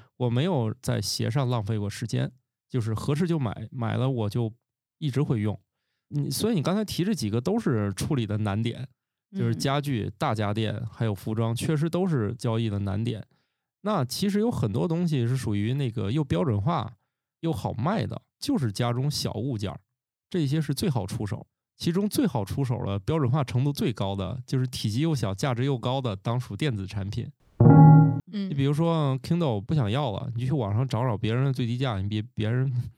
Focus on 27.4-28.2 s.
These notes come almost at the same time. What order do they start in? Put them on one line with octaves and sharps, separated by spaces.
A#2 D#3 C#4